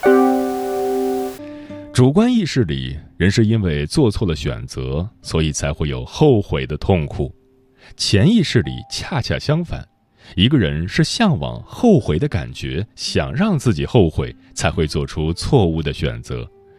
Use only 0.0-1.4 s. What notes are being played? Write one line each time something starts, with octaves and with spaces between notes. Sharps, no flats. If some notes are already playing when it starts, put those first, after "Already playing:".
C4 G4 D5 F#5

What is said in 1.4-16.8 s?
主观意识里，人是因为做错了选择，所以才会有后悔的痛苦；潜意识里恰恰相反。一个人是向往后悔的感觉，想让自己后悔，才会做出错误的选择，